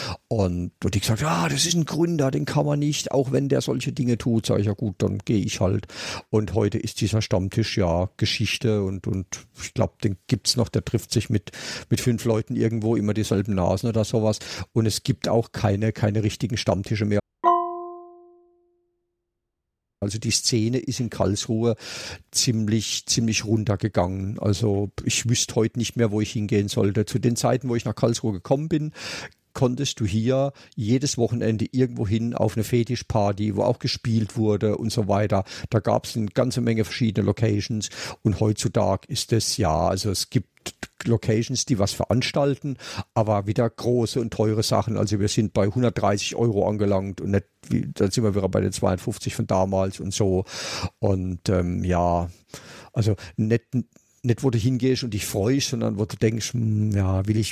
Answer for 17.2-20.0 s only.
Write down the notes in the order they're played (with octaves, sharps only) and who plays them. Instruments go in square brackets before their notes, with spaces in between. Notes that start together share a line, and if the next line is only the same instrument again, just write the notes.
[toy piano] F4 F5 C6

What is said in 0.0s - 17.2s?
Und, und die gesagt, ja, das ist ein Gründer, den kann man nicht, auch wenn der solche Dinge tut, sage ich ja gut, dann gehe ich halt. Und heute ist dieser Stammtisch ja Geschichte und, und ich glaube, den gibt's noch, der trifft sich mit, mit fünf Leuten irgendwo, immer dieselben Nasen oder sowas. Und es gibt auch keine, keine richtigen Stammtische mehr.